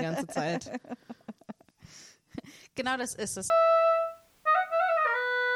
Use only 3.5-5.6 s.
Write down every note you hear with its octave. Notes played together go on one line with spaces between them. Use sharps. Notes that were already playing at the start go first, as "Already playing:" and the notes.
Already playing: E5
D#5
F#5
E5
F#5
E5
D#5
A#4
B4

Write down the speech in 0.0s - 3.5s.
ganze Zeit. genau das ist es.